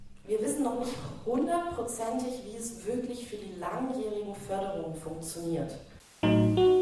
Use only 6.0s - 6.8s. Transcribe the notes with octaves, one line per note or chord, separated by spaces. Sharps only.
A1 A2 F#3 D#4
F#4